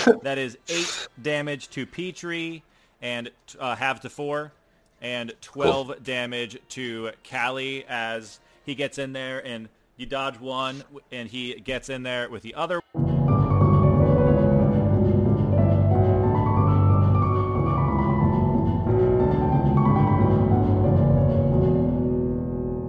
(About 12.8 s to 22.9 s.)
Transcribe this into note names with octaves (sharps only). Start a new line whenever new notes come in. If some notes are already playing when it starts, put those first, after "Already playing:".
F#1 E2 C#3 E3
G1 G2 D3 D6
D6
C#6
E1 D2 C#3 E3 C#6
D5
F#1 E2 D3 C#5
B4
C#5
B4
C#2 C#3 E3 C#5
A1 G2 D3 D5
C#2 B2
G1 G2 D3
D5
A1 G2 E3 E5
B1 B2 F#5
A1 G2 D3 A5
B5
C#6
G1 G2 D3 D6
E6
E6
B1 B2 D6
D6
B1 B2 C#6
C#6
D2 C#3 E3 C#6
D6
B5
C#2 C#3 E3 B5
B5
B5
F#1 F#2 E3 A5
A1 A2 E3
B1 B2
E1 D2 D3 A5
A5
G5
C#2 C#3 E3 G5
C#6
A1 G2 D3 B5
G5
B5
B1 A2 E3
G1 F#2 D3 F#5
F#1 E2 C#3 E3 D5
F#1 E2 C#3 C#5
E1 E2 B2